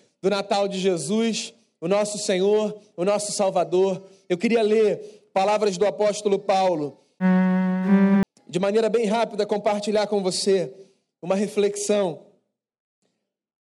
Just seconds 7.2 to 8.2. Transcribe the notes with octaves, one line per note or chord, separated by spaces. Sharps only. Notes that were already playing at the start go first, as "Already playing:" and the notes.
Already playing: F#3
G3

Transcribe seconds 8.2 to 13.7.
de maneira bem rápida, compartilhar com você uma reflexão.